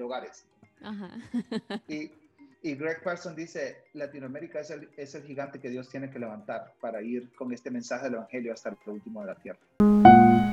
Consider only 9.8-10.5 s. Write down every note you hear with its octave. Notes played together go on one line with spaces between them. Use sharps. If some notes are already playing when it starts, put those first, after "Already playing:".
Already playing: G#3
A#2 F#5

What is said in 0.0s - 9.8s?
lugares. y, y, Greg Parson dice, Latinoamérica es el, es el, gigante que Dios tiene que levantar para ir con este mensaje del Evangelio hasta el último de la tierra.